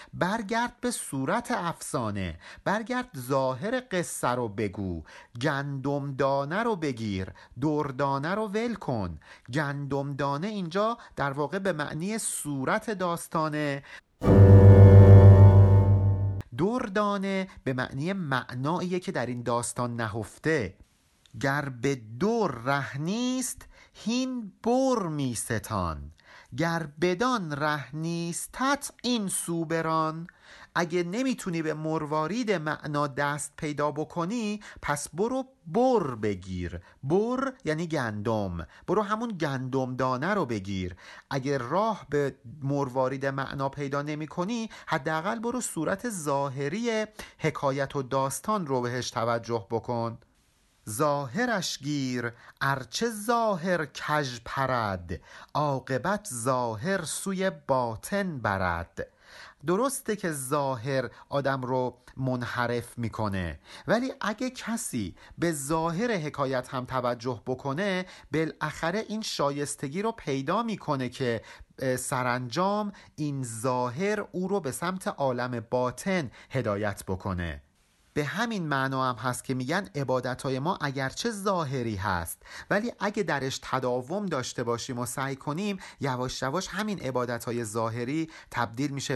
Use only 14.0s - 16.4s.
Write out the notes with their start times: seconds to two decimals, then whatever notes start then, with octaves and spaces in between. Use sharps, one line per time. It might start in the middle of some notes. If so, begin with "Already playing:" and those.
14.23 G#1 G2